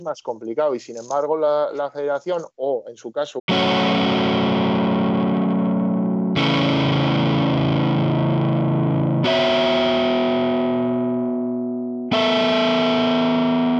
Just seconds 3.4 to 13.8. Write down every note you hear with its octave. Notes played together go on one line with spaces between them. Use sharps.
F#3 A3 C#4 F#4
C#3 E3 A3 C#4
B3 F#4 C#5 E5
B3 A4 E5